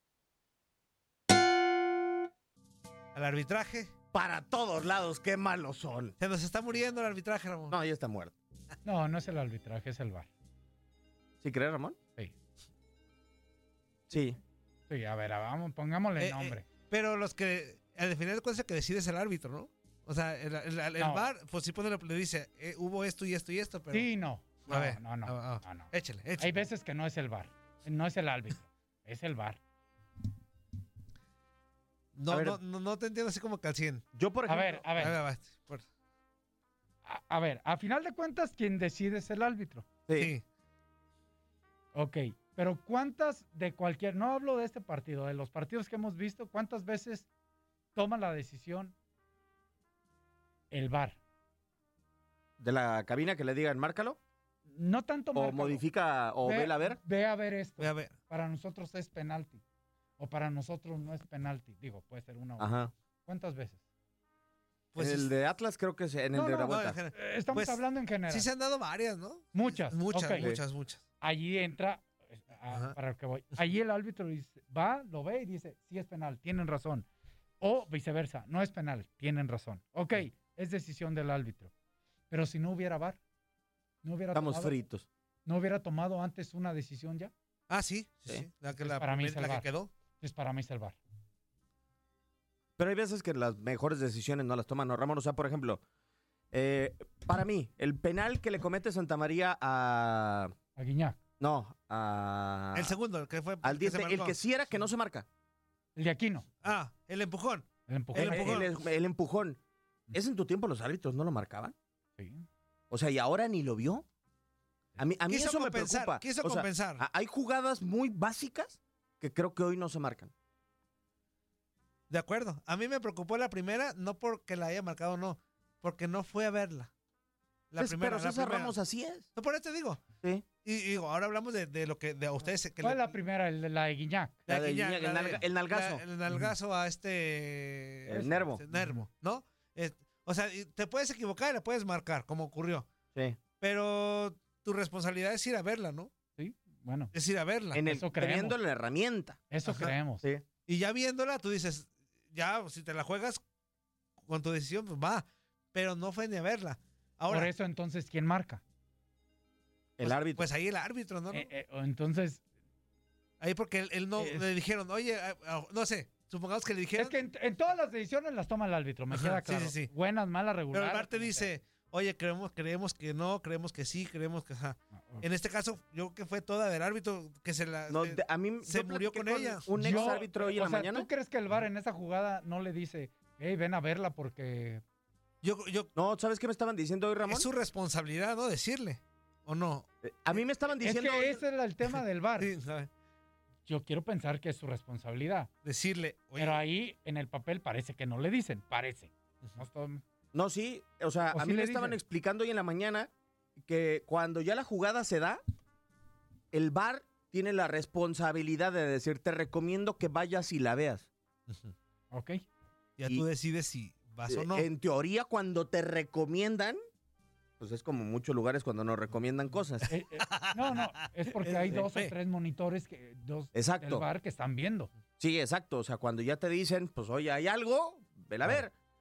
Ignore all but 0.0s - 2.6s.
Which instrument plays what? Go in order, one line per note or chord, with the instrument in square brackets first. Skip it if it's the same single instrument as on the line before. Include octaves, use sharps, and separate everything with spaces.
[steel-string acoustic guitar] F4 F#5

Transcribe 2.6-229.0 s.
Al arbitraje. Para todos lados, qué malos son. Se nos está muriendo el arbitraje, Ramón. No, ya está muerto. No, no es el arbitraje, es el VAR. ¿Sí crees, Ramón? Sí. Sí. Sí, a ver, vamos, pongámosle Eh, eh, nombre. Pero los que, al final de cuentas, el que decide es el árbitro, ¿no? O sea, el, el, el No. VAR, pues sí pone, le dice, eh, hubo esto y esto y esto, pero... Sí, no. A No, ver, no, no, no, no. Échale, échale. Hay veces que no es el VAR, no es el árbitro, es el VAR. No, A ver. no, no, no te entiendo así como que al 100. Yo, por A ejemplo. ver, a ver, A ver, va, por- a, a ver, a final de cuentas, quien decide es el árbitro. Sí. sí. Ok, pero ¿cuántas de cualquier, no hablo de este partido, de los partidos que hemos visto, cuántas veces toma la decisión el VAR? De la cabina que le digan, márcalo. No tanto O márcalo. modifica, o ve, a ver. Ve a ver esto. Voy a ver. Para nosotros es penalti. O para nosotros no es penalti. Digo, puede ser una o Ajá. ¿Cuántas veces? Pues el es- de Atlas creo que es en el No, de no, la no, vuelta. Eh, Estamos Pues, hablando en general. Sí se han dado varias, ¿no? Muchas. Muchas, muchas, muchas. Allí entra, eh, a- para el que voy. Allí el árbitro dice, va, lo ve y dice, sí es penal, tienen razón. O viceversa, no es penal, tienen razón. Ok, es decisión del árbitro. Pero si no hubiera VAR, no hubiera, Estamos tomado, fritos. no hubiera tomado antes una decisión ya, Ah, sí, sí, Sí. sí. La que, la, para mí la que quedó. es para mí es el VAR. Pero hay veces que las mejores decisiones no las toman, ¿no, Ramón? O sea, por ejemplo, eh, para mí, el penal que le comete Santa María a. A Guiñac. No, a. El segundo, el que fue. Al el que se 10, el que sí era que no se marca. El de Aquino, Ah, el empujón. el empujón. El, El empujón. el- el empujón. ¿Es en tu tiempo los árbitros no lo marcaban? Sí. O sea, ¿y ahora ni lo vio? A mí, a mí eso me preocupa. quiso O sea, compensar. hay jugadas muy básicas que creo que hoy no se marcan. De acuerdo. A mí me preocupó la primera, no porque la haya marcado o no, porque no fue a verla. La Pues, primera, pero la César primera. Ramos así es. No, por eso te digo. Sí. Y, y digo, ahora hablamos de, de lo que de a ustedes. Que ¿Cuál es la primera? El de la de Guiñac. La de Guiñac, la el de- nalga- el nalgazo. la- el nalgazo a este. El Nervo. este, Nervo, ¿no? O sea, te puedes equivocar y le puedes marcar, como ocurrió. Sí. Pero tu responsabilidad es ir a verla, ¿no? Sí, bueno. Es ir a verla. En el, Eso creemos. teniendo la herramienta. Eso Ajá. creemos. Sí. Y ya viéndola, tú dices, ya, si te la juegas con tu decisión, pues va. Pero no fue ni a verla. Ahora, Por eso entonces, ¿quién marca? El pues, árbitro. Pues ahí el árbitro, ¿no? Eh, eh, o entonces, ahí porque él, él no es- le dijeron, oye, ah, ah, no sé, supongamos que le dijeron. es que en, en todas las decisiones las toma el árbitro, me Ajá, queda sí, claro. sí, sí. Buenas, malas, pero regulares. el VAR te dice, oye, creemos, creemos que no, creemos que sí, creemos que ajá. En este caso, yo creo que fue toda del árbitro que se la. No, de- a mí se murió platiqué con ella. Un ex Yo- árbitro hoy en o la sea, mañana. ¿Tú crees que el VAR en esa jugada no le dice, hey, ven a verla porque... yo, yo, No, ¿sabes qué me estaban diciendo hoy, Ramón? es su responsabilidad, ¿no? Decirle. ¿O no? Eh, A mí me estaban Es diciendo. que ese era el tema del VAR. Sí. Yo quiero pensar que es su responsabilidad. Decirle, oye, Pero ahí en el papel parece que no le dicen, parece. No estoy- No, sí, o sea, ¿O a sí mí me estaban dicen? explicando hoy en la mañana que cuando ya la jugada se da, el VAR tiene la responsabilidad de decir, te recomiendo que vayas y la veas. Ok. ya y- tú decides si vas o no. En teoría, cuando te recomiendan, pues es como muchos lugares cuando nos recomiendan cosas. Eh, eh, no, no, es porque hay dos o tres monitores que, dos Exacto. del VAR que están viendo. Sí, exacto. O sea, cuando ya te dicen, pues oye, hay algo, vela a ver.